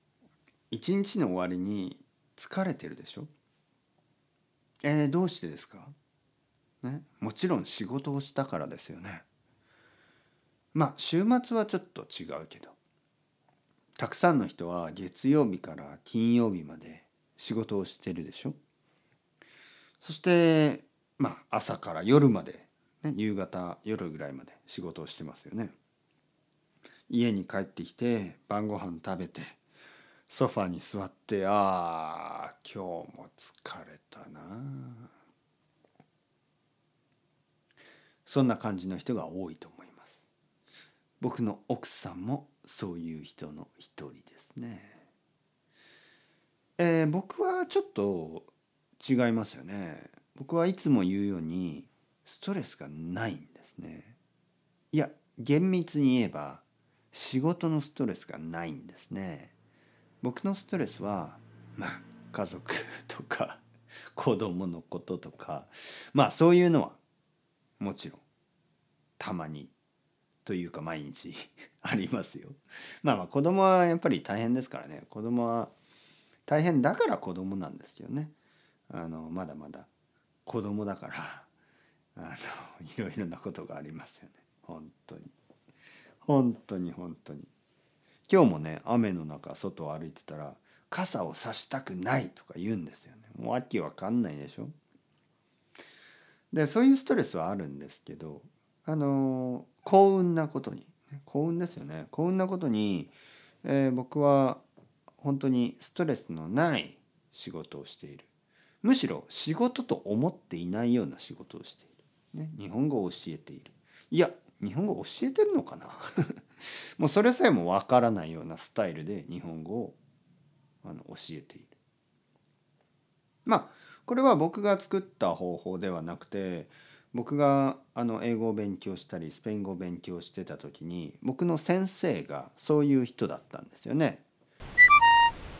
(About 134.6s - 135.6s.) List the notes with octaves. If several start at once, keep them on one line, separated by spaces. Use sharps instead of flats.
B6
D6
A#5